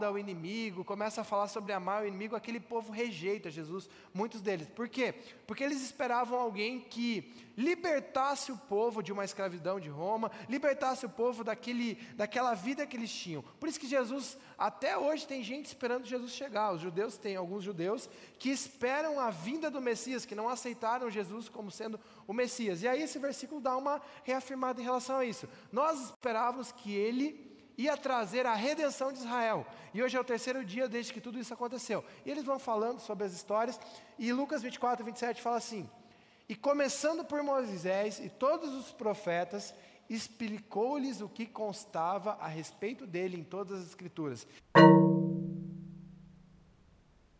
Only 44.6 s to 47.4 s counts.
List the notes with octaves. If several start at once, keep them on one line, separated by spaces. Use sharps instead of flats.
D#3 F#3 E4 A#4 D#5 A#5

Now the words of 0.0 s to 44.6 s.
ao inimigo, começa a falar sobre amar o inimigo, aquele povo rejeita Jesus, muitos deles. Por quê? Porque eles esperavam alguém que libertasse o povo de uma escravidão de Roma, libertasse o povo daquele, daquela vida que eles tinham. Por isso que Jesus, até hoje, tem gente esperando Jesus chegar. Os judeus têm alguns judeus que esperam a vinda do Messias, que não aceitaram Jesus como sendo o Messias. E aí esse versículo dá uma reafirmada em relação a isso. Nós esperávamos que ele ia trazer a redenção de Israel. E hoje é o terceiro dia desde que tudo isso aconteceu. E eles vão falando sobre as histórias, e Lucas 24, 27 fala assim: E começando por Moisés e todos os profetas, explicou-lhes o que constava a respeito dele em todas as Escrituras.